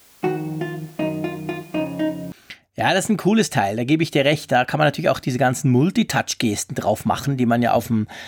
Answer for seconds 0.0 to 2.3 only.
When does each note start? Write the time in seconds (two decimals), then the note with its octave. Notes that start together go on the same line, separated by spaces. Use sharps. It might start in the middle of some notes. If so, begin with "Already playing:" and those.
0.23 F2 D#3 F#4
0.61 F4
0.99 F#2 D#3 D#4
1.24 F4
1.49 F4
1.74 F2 D#4
1.78 C#3
1.99 D#4